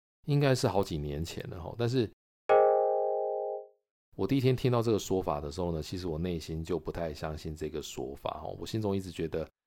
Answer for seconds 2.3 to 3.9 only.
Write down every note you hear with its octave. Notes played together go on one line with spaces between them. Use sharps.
G#4 A#4 C5 D#5 G5 G#5